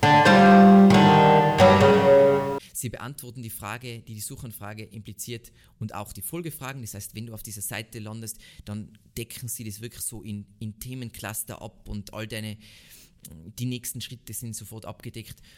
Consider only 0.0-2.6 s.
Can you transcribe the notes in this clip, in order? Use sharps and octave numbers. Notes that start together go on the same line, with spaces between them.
D3
G3 F4 C5
D3 D#3
G2 F#3 G3
C#3